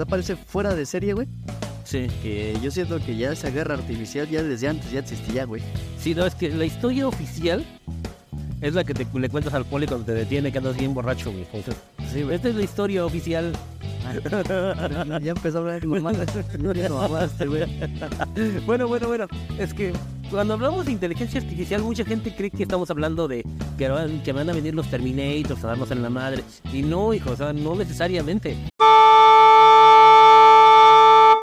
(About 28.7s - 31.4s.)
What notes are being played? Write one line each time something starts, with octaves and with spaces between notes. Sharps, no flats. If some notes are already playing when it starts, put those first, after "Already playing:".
A4 D6